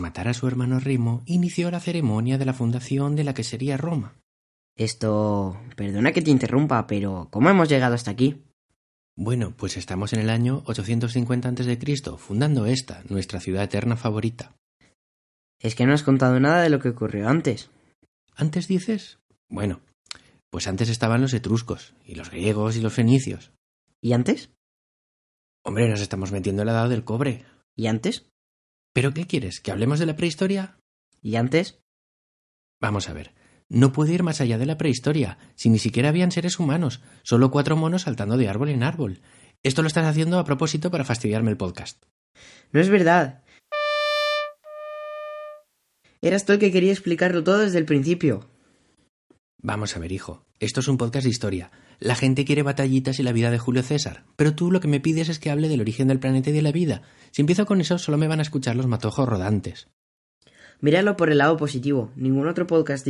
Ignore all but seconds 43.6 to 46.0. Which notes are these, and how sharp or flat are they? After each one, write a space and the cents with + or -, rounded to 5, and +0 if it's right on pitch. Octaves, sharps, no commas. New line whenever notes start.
D5 +20
D5 +45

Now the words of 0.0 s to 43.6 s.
matar a su hermano Rimo, inició la ceremonia de la fundación de la que sería Roma. Esto... Perdona que te interrumpa, pero ¿cómo hemos llegado hasta aquí? Bueno, pues estamos en el año 850 a.C., fundando esta, nuestra ciudad eterna favorita. Es que no has contado nada de lo que ocurrió antes. ¿Antes dices? Bueno, pues antes estaban los etruscos, y los griegos y los fenicios. ¿Y antes? Hombre, nos estamos metiendo en la edad del cobre. ¿Y antes? ¿Pero qué quieres? ¿Que hablemos de la prehistoria? ¿Y antes? Vamos a ver. No puede ir más allá de la prehistoria, si ni siquiera habían seres humanos, solo cuatro monos saltando de árbol en árbol. Esto lo estás haciendo a propósito para fastidiarme el podcast. No es verdad.